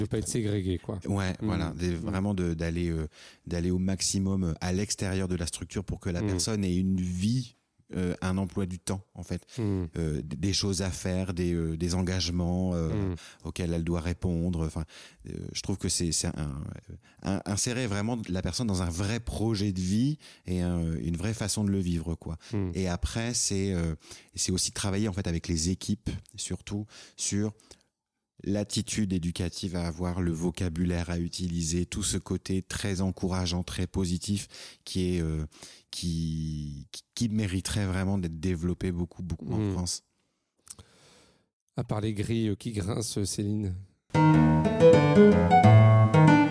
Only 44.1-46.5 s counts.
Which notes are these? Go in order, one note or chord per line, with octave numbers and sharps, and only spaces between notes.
D#3
D#2
A3
E3
D3
G#3
F2
F#5
A2
D#3
D4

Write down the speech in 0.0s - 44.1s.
De pas être ségrégué quoi. Ouais, Mm. voilà, des- vraiment de- d'aller euh, d'aller au maximum euh, à l'extérieur de la structure pour que la Mm. personne ait une vie, euh, un emploi du temps en fait, Hmm. Euh, des choses à faire, des euh, des engagements euh, Hmm. auxquels elle doit répondre. Enfin, euh, je trouve que c'est c'est un, un- insérer vraiment la personne dans un vrai projet de vie et un- une vraie façon de le vivre quoi. Hmm. Et après, c'est euh, c'est aussi travailler en fait avec les équipes, surtout sur l'attitude éducative à avoir, le vocabulaire à utiliser, tout ce côté très encourageant, très positif, qui est euh, qui, mériterait vraiment d'être développé beaucoup beaucoup en Mm. France. À part les grilles qui grincent, Céline.